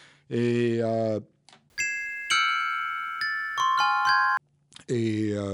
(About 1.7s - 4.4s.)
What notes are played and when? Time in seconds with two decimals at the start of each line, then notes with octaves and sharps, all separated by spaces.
1.78 G#6 C7 E7
2.30 E6 F6 G6 C#7 D7 F#7
3.21 A6
3.58 C6 C#6
3.78 G#5 C6 F6
4.05 C6 G6 G#6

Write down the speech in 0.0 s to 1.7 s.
et, euh,